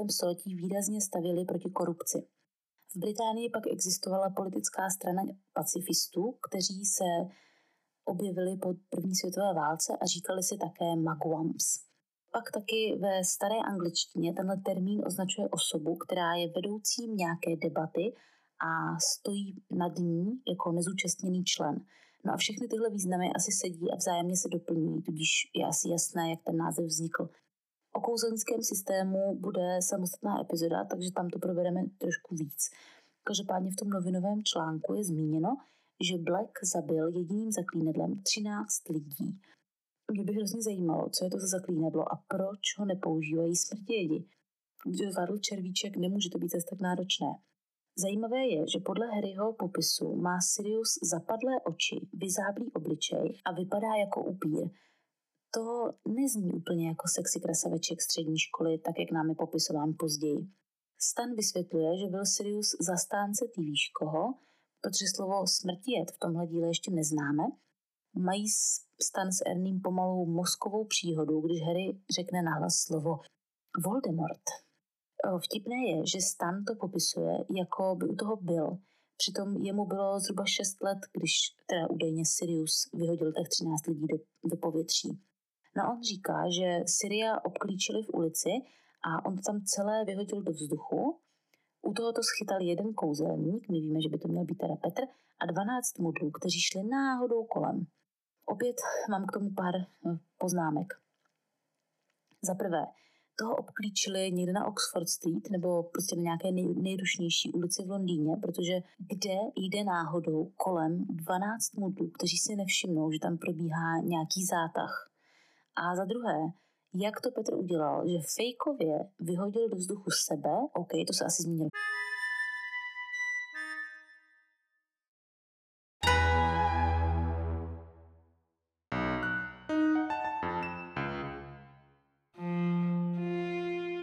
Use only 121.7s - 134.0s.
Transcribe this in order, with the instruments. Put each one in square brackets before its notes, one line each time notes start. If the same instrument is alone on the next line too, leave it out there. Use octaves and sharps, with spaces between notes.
[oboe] G#4 [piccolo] A6
[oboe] B5
[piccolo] B6
[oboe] D#4 [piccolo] A6
[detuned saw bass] E2 [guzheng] B4 A#5 [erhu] G#5
[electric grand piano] B1
F#6
D#4
F#5
A5
A5
F2
E7
C#2
[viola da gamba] F3
F4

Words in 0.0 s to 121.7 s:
století výrazně stavili proti korupci. V Británii pak existovala politická strana pacifistů, kteří se objevili po první světové válce a říkali si také Magwamps. Pak taky ve staré angličtině tenhle termín označuje osobu, která je vedoucím nějaké debaty a stojí nad ní jako nezúčastněný člen. No a všechny tyhle významy asi sedí a vzájemně se doplňují, tudíž je asi jasné, jak ten název vznikl. O kouzelnickém systému bude samostatná epizoda, takže tam to probereme trošku víc. Každopádně v tom novinovém článku je zmíněno, že Black zabil jediným zaklínedlem 13 lidí. Mě by hrozně zajímalo, co je to za zaklínedlo a proč ho nepoužívají smrtědi. Když zvládl červíček, nemůže to být zase tak náročné. Zajímavé je, že podle Harryho popisu má Sirius zapadlé oči, vyzáblý obličej a vypadá jako upír. To nezní úplně jako sexy krasaveček střední školy, tak jak nám je popisován později. Stan vysvětluje, že byl Sirius zastánce ty koho, protože slovo smrtijet v tomhle díle ještě neznáme. Mají Stan s Erním pomalou mozkovou příhodu, když Harry řekne nahlas slovo Voldemort. Vtipné je, že Stan to popisuje, jako by u toho byl. Přitom jemu bylo zhruba 6 let, když teda údajně Sirius vyhodil těch 13 lidí do, do povětří. No on říká, že Syria obklíčili v ulici a on tam celé vyhodil do vzduchu. U toho to schytal jeden kouzelník, my víme, že by to měl být teda Petr, a 12 mudlů, kteří šli náhodou kolem. Opět mám k tomu pár eh, poznámek. Za prvé, toho obklíčili někde na Oxford Street nebo prostě na nějaké nej, nejrušnější ulici v Londýně, protože kde jde náhodou kolem 12 mudlů, kteří si nevšimnou, že tam probíhá nějaký zátah. A za druhé, jak to Petr udělal, že fejkově vyhodil do vzduchu sebe, OK, to se asi zmínil